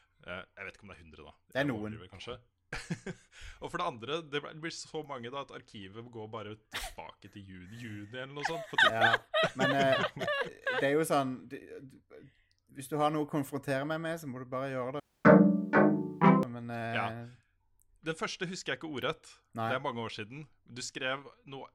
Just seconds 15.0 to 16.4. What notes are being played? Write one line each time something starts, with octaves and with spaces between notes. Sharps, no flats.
G#2 D#3 F#3 A3 D4
G#2 D#3 F#3 A3 D4
E3 G3 C4 E4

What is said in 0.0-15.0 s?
Eh, jeg vet ikke om det er 100, da. Det er noen. Kanskje. og for det andre, det blir så mange da at arkivet går bare tilbake til juni, juni eller noe sånt. Ja. Men eh, det er jo sånn Hvis du har noe å konfrontere meg med, så må du bare gjøre